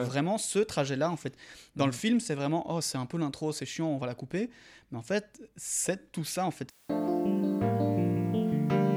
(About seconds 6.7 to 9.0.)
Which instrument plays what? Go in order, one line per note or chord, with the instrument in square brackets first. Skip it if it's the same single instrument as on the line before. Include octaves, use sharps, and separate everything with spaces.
[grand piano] F3 A3 [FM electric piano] D4
[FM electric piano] F4
G3
D4
[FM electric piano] A2 [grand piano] G3 A#3
[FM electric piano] D4
F3
F3
A3
D3
[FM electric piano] D3 [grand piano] G3 A#3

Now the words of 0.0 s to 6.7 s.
vraiment ce trajet-là, en fait. Dans le Mhm. film, c'est vraiment. Oh, c'est un peu l'intro, c'est chiant, on va la couper. Mais en fait, c'est tout ça, en fait.